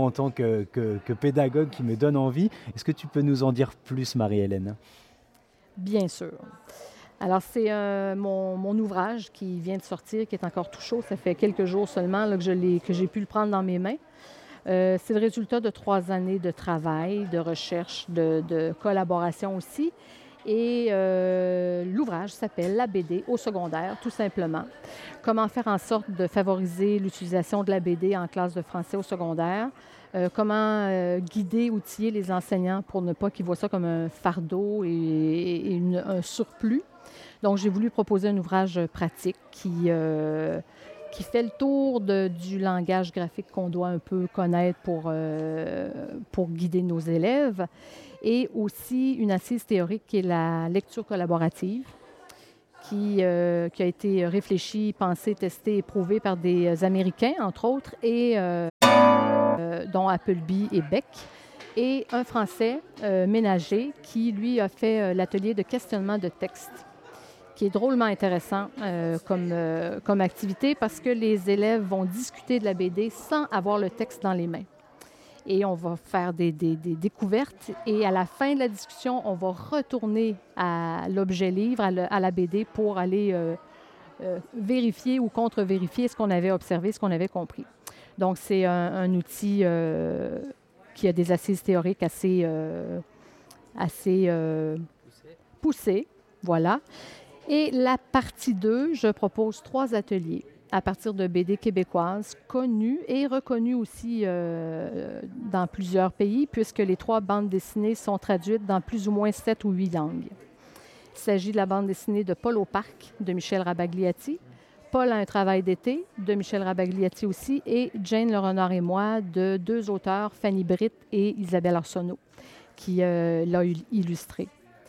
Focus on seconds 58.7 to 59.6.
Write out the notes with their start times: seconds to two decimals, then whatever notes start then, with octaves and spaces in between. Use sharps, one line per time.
58.82 A2 B3 C#4 D5